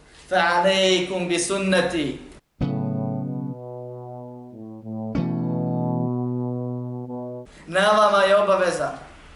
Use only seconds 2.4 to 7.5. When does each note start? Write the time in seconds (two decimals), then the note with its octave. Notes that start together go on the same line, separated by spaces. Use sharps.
2.61 A2 C#3 F#3 B3
3.24 B2
4.52 A2
4.83 A2
5.15 B2 E3 A3 C#4
7.07 B2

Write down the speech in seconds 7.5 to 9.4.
Na vama je obaveza